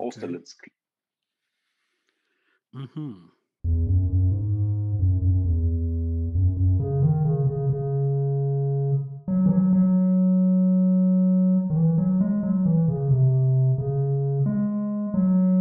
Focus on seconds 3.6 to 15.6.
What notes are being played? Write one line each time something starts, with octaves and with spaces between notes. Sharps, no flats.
E2
F#2
F#2
G#2
F#2
F#2
E2
F#2
F#2
C#3
D#3
C#3
C#3
C#3
F#3
E3
F#3
F#3
D#3
E3
F#3
G#3
F#3
E3
C#3
C3
C#3
G#3
F#3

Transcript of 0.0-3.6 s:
Austerlitz. Mhm.